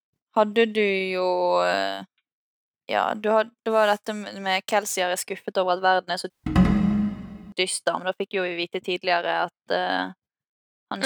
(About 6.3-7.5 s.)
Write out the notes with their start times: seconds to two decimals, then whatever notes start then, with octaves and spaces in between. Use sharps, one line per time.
6.46 D#4
6.56 F#3
6.65 G#3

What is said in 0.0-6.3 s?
hadde du jo eh, Ja, du had, det var dette med Kelsier er skuffet over at verden er så